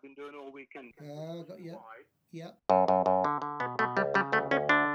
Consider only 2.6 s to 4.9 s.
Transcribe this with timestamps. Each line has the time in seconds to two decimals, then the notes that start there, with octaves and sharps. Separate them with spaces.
2.70 F#2
2.88 F#2
3.06 F#2
3.24 D3
3.42 D3
3.60 B2 B3
3.79 B2 A3
3.97 C#2 G3
4.14 C#3 G3
4.32 D2 A3
4.51 D2 C#4
4.69 D3 D4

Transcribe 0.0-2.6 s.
been doing all weekend. Uh, got you. Yeah.